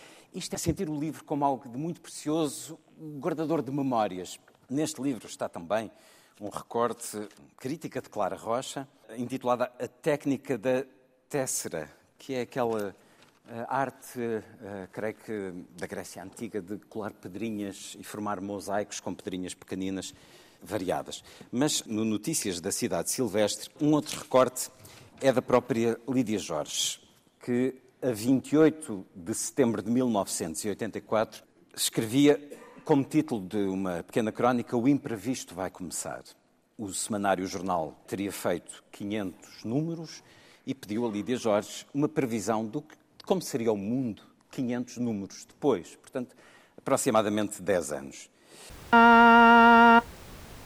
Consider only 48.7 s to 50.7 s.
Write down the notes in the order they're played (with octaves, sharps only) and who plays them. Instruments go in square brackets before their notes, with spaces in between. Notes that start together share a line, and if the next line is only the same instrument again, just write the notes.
[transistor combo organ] A#3 F5